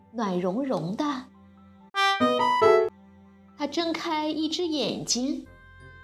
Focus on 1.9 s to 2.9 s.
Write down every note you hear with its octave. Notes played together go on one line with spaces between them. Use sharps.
G4
B3 D#5
A#5 B5
F#4 G#4 A4 E5